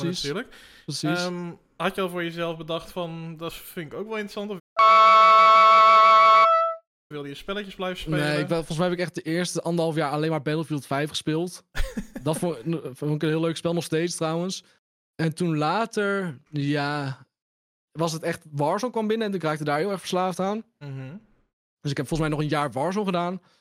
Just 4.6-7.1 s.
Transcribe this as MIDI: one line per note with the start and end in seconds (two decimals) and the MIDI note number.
4.79 6.73 76
4.79 6.44 85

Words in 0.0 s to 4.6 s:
precies. natuurlijk. precies. Ehm, had je al voor jezelf bedacht van, dat vind ik ook wel interessant, of